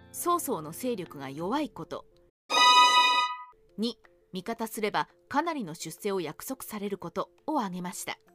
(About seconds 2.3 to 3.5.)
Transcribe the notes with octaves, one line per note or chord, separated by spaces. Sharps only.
B5 D#6